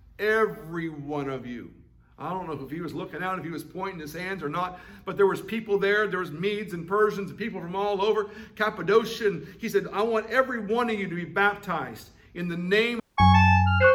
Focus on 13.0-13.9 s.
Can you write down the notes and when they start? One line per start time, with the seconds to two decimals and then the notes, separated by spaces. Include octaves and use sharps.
13.18 F#2 G#5 C#6
13.34 A5
13.67 F6
13.80 C5 C#6 F#6 C7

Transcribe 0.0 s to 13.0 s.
every one of you. I don't know if he was looking out, if he was pointing his hands or not, but there was people there. There was Medes and Persians and people from all over Cappadocia. And he said, I want every one of you to be baptized in the name